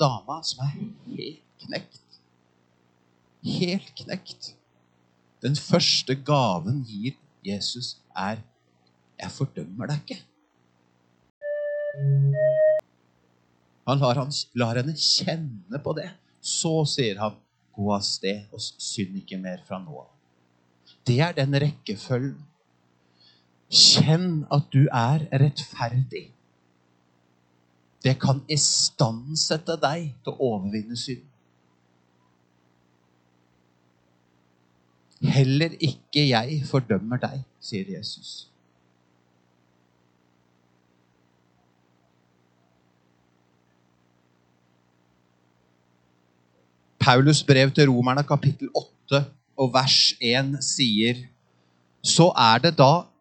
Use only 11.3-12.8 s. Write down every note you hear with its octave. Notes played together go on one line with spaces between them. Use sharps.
D5
C#3
D#5